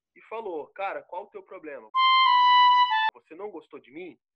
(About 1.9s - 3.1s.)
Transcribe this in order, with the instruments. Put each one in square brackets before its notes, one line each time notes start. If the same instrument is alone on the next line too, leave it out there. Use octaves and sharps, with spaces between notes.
[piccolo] C6
B5
A5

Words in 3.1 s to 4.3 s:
Você não gostou de mim?